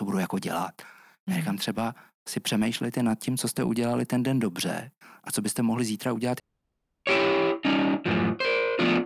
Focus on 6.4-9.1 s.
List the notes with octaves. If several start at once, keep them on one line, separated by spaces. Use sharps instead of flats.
E4 G4 C#5
G3 C#4 D#4
F#2 A2 E3 F3
A#4 C5
F3 A3 B3 D4 F4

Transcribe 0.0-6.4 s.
budu jako dělat? Já říkám třeba si přemýšlejte nad tím, co jste udělali ten den dobře a co byste mohli zítra udělat